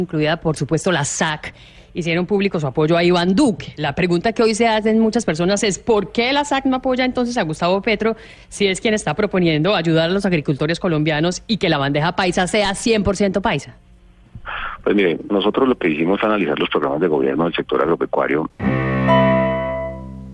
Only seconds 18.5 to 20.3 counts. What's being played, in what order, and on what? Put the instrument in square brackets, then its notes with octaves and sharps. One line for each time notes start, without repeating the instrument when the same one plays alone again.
[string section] C2
[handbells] E5 B5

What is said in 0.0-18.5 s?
incluida por supuesto la SAC, hicieron público su apoyo a Iván Duque. La pregunta que hoy se hacen muchas personas es ¿por qué la SAC no apoya entonces a Gustavo Petro si es quien está proponiendo ayudar a los agricultores colombianos y que la bandeja paisa sea 100% paisa? Pues mire, nosotros lo que hicimos fue analizar los programas de gobierno del sector agropecuario